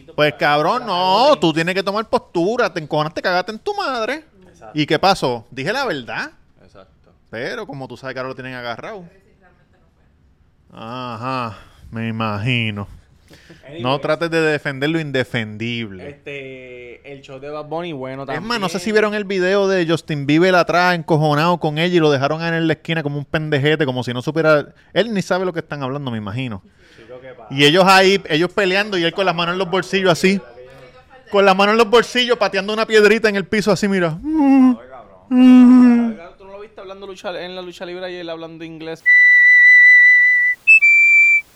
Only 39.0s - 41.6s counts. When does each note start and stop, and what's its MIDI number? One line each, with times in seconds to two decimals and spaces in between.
39.06 40.51 95
40.68 40.77 100
40.82 41.36 98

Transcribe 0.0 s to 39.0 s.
Pues cabrón, no, tú tienes que tomar postura, te encojonaste, cagaste en tu madre. Exacto. ¿Y qué pasó? Dije la verdad, Exacto. pero como tú sabes que ahora lo tienen agarrado. Ajá, me imagino. No trates de defender lo indefendible. Este, el show de Bad Bunny, bueno Es también. más, no sé si vieron el video de Justin Bieber atrás, encojonado con ella y lo dejaron en la esquina como un pendejete, como si no supiera. Él ni sabe lo que están hablando, me imagino. Y ellos ahí, ellos peleando y él con las manos en los bolsillos así. Con las manos en los bolsillos, pateando una piedrita en el piso así, mira. Oiga, ¿Tú no lo viste hablando lucha, en la lucha libre y él hablando inglés